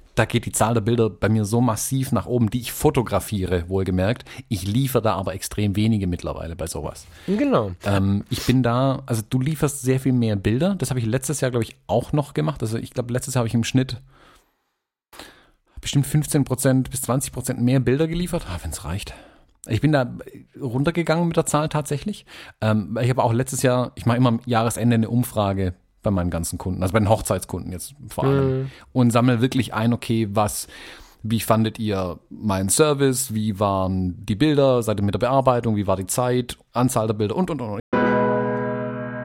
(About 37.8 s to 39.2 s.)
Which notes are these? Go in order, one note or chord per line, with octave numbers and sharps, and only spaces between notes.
C#2 B2 G#3 B4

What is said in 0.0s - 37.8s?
da geht die Zahl der Bilder bei mir so massiv nach oben, die ich fotografiere, wohlgemerkt. Ich liefere da aber extrem wenige mittlerweile bei sowas. Genau. Ähm, ich bin da, also du lieferst sehr viel mehr Bilder. Das habe ich letztes Jahr, glaube ich, auch noch gemacht. Also ich glaube, letztes Jahr habe ich im Schnitt bestimmt 15 Prozent bis 20 Prozent mehr Bilder geliefert, ah, wenn es reicht. Ich bin da runtergegangen mit der Zahl tatsächlich. Ähm, ich habe auch letztes Jahr, ich mache immer am Jahresende eine Umfrage bei meinen ganzen Kunden, also bei den Hochzeitskunden jetzt vor allem, Mhm. und sammle wirklich ein, okay, was, wie fandet ihr meinen Service, wie waren die Bilder, seid ihr mit der Bearbeitung, wie war die Zeit, Anzahl der Bilder und, und, und.